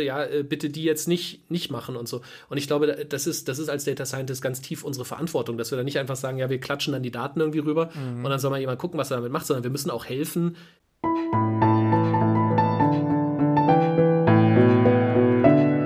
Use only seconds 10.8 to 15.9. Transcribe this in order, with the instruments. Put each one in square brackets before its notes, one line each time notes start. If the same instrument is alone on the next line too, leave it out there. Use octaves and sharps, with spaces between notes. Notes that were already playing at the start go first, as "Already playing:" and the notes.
[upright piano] E4 B5
A2 B5
A2 A5
E3 A5
A5
A2
B5
E3
A5
D3 A5
D3
D3
A5
E3 G5
E3
A2
B2
B3
B2
D3 E5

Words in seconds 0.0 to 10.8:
Ja, äh, bitte die jetzt nicht, nicht machen und so. Und ich glaube, das ist, das ist als Data Scientist ganz tief unsere Verantwortung, dass wir da nicht einfach sagen, ja, wir klatschen dann die Daten irgendwie rüber mhm. und dann soll mal jemand gucken, was er damit macht, sondern wir müssen auch helfen,